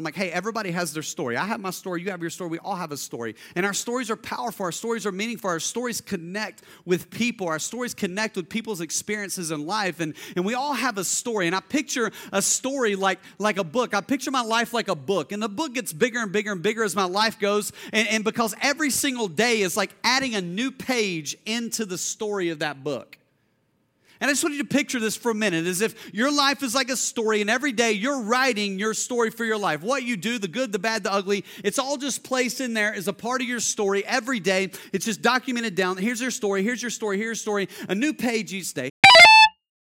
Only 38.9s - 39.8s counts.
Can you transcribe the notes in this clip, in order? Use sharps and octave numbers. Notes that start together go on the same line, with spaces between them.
G5
B5
E5
F5
A5